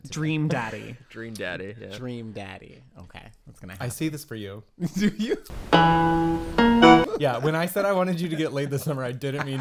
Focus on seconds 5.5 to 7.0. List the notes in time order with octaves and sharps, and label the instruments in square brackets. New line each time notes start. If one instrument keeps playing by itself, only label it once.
[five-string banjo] E3 B5
A#3
[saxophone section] E3 F#5